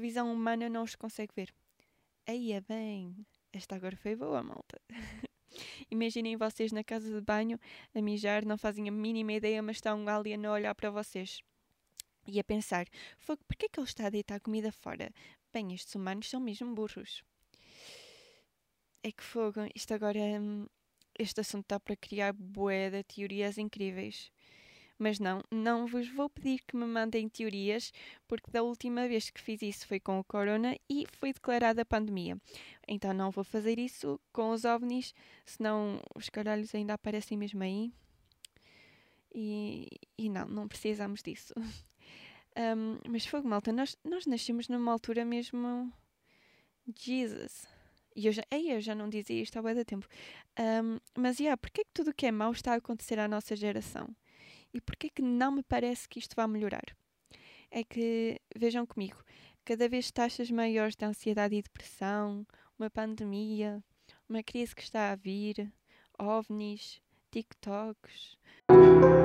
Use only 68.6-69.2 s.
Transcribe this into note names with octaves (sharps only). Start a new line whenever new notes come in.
D2 C3 E3 F#4
C5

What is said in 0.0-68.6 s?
visão humana não os consegue ver. Aí é bem. Esta agora foi boa, malta. Imaginem vocês na casa de banho a mijar, não fazem a mínima ideia, mas está um alien a olhar para vocês. E a pensar, fogo, porquê que ele está a deitar comida fora? Bem, estes humanos são mesmo burros. É que fogo, isto agora, hum, este assunto está para criar bué de teorias incríveis. Mas não, não vos vou pedir que me mandem teorias, porque da última vez que fiz isso foi com o corona e foi declarada pandemia. Então não vou fazer isso com os ovnis, senão os caralhos ainda aparecem mesmo aí. E, e não, não precisamos disso. Um, mas fogo, malta, nós, nós nascemos numa altura mesmo. Jesus. E eu já, ei, eu já não dizia isto há bem tempo. Um, mas, yeah, porquê é que tudo o que é mau está a acontecer à nossa geração? E porquê que não me parece que isto vá melhorar? É que, vejam comigo, cada vez taxas maiores de ansiedade e depressão, uma pandemia, uma crise que está a vir, ovnis, TikToks,